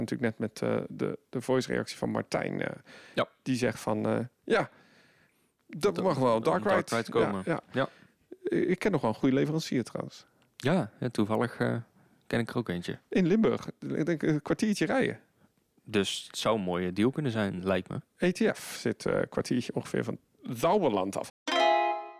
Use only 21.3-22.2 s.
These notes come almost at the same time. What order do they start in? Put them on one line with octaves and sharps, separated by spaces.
D#4 F4 E5 G#4